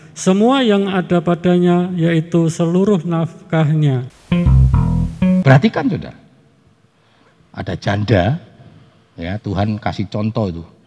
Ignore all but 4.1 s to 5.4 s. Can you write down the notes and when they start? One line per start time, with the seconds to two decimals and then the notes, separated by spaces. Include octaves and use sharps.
4.32 F3
4.46 C2
4.73 E1
5.22 F#3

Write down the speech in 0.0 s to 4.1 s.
Semua yang ada padanya, yaitu seluruh nafkahnya.